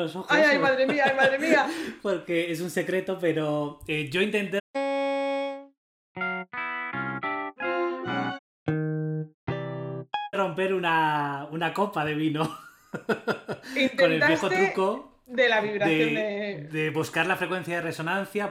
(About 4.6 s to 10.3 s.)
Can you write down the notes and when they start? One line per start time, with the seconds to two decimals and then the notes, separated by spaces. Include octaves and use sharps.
4.75 C#4
6.17 F#3 F5
6.53 B3 E4
6.93 C2 C#4 F4
7.23 D4 G4 E5
7.60 C4 F4 C5 F5 G#5
8.06 B1 G3 G#3 C#4 F#5
8.68 D#3
9.48 C3 E3 G4 D5
10.14 G#5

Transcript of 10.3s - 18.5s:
romper una, copa de vino con el viejo truco. De la vibración de, de... buscar la frecuencia de resonancia,